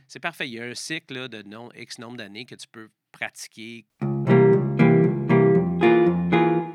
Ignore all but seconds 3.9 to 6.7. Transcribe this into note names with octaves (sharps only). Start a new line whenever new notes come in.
C#2
C3 E3 G3 A#3
C#2
C3 E3 G3 A#3
C#2
C3 E3 G3 A#3
F2
E3 A#3 F4 G#4
F2
E3 A#3 F4 G#4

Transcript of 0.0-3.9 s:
C'est parfait. Il y a un cycle là, de non, X nombre d'années que tu peux pratiquer